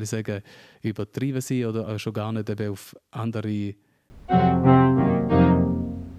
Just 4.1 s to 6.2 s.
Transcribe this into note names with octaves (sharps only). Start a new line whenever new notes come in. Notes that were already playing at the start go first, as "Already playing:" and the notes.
F2 C3 F#3 C4 F#4
C3 F3 C4
F#2 D#3 A#3
F2 C3 F#3 A#3 D#4